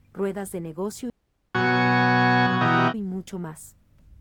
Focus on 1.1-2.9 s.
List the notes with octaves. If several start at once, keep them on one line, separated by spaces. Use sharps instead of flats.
B2 F#3 F#4 G#5 C#6
B2 E3 F#4 G4 D#5 A#5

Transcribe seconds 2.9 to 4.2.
y mucho más.